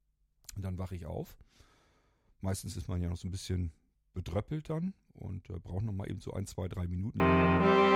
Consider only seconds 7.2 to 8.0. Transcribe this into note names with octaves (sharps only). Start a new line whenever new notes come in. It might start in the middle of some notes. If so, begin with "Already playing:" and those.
Already playing: F2 C3 D#3
G3 C4 G4